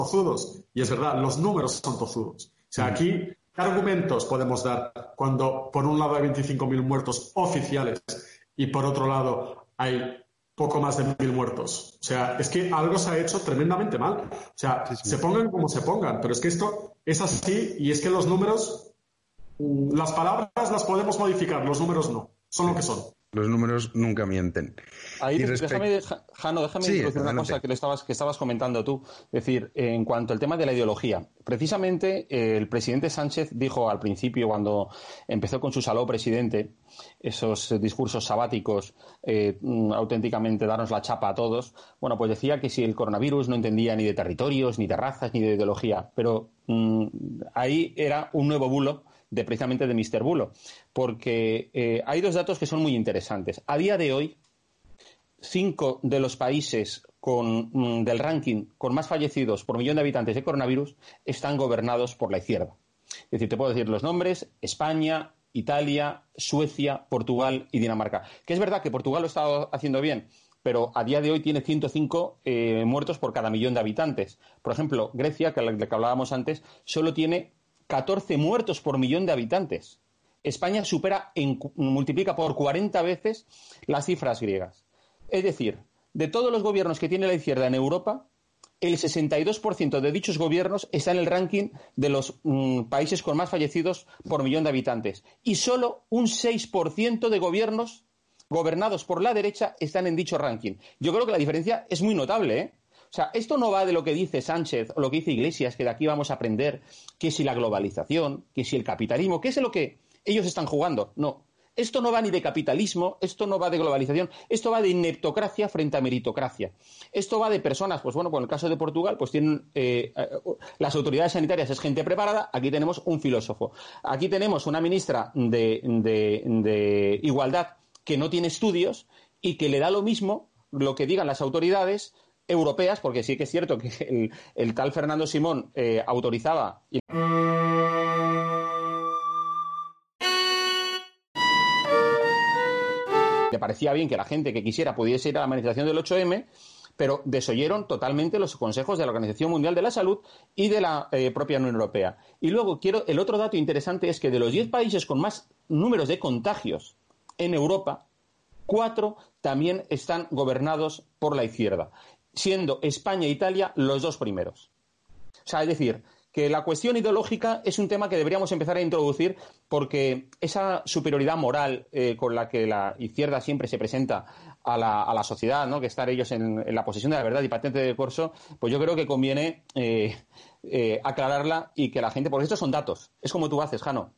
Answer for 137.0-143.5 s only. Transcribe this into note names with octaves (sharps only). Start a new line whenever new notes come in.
E3 D6
F#4 F#6
B5
A#4 D5
A#5
B4
G4 A4